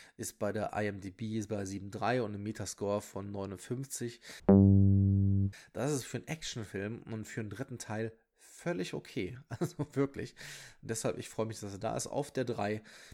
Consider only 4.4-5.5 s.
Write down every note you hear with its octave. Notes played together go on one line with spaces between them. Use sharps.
G2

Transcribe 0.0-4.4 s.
Ist bei der IMDb bei 7,3 und einem Metascore von 59.